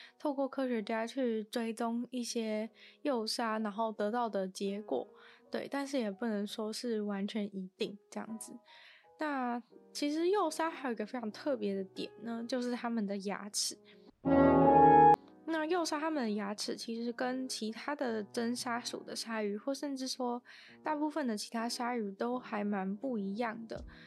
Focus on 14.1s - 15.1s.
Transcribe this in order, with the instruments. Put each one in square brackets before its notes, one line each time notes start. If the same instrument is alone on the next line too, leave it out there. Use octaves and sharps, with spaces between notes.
[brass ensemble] E2 B2 C#4
D#2 A4 A#4 G#5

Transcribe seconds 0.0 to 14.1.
透过科学家去追踪一些幼鲨，然后得到的结果。对，但是也不能说是完全一定这样子。那其实幼鲨还有一个非常特别的点呢，就是它们的牙齿。